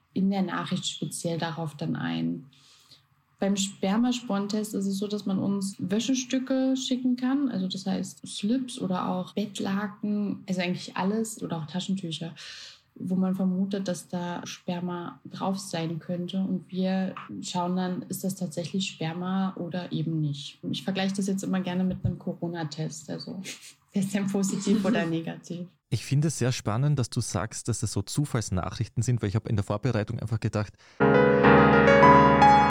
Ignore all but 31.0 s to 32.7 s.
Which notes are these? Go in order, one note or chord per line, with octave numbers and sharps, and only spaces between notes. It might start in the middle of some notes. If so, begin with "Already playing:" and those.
Already playing: D#2 C#3 G#3 A#4
B4
D#2 C#3 G#3 A#4
G#4
A#4
C#5
D#2 C#3 G#3 B5
G#5